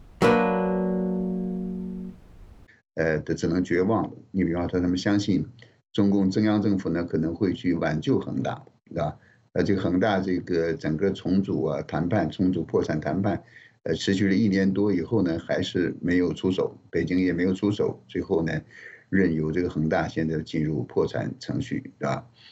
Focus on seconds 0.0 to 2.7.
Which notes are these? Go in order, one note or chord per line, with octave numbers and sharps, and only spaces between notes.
F#3 A#3 D4 B4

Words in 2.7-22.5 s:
呃，他只能绝望。你比方说，他们相信中共中央政府呢可能会去挽救恒大，是吧？呃，这个恒大这个整个重组啊，谈判重组破产谈判，呃，持续了一年多以后呢，还是没有出手，北京也没有出手，最后呢，任由这个恒大现在进入破产程序，对吧？